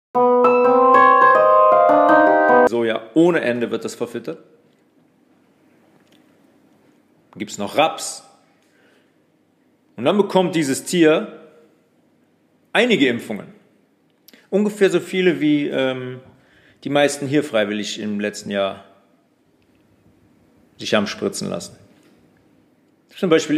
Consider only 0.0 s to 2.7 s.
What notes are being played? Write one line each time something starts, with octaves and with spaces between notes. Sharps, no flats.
B3
E6
C4
C#5
C5
D#5
F5
D4
D#4
G4
B3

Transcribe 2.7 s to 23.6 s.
Soja ohne Ende wird das verfüttert. Gibt es noch Raps. Und dann bekommt dieses Tier einige Impfungen. Ungefähr so viele wie ähm, die meisten hier freiwillig im letzten Jahr sich haben spritzen lassen. Zum Beispiel